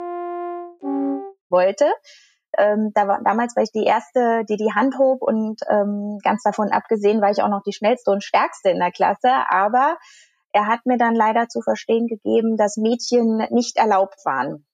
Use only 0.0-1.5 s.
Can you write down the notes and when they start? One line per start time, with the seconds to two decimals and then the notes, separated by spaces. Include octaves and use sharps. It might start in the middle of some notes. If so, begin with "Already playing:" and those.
Already playing: F4
0.83 C#4 G4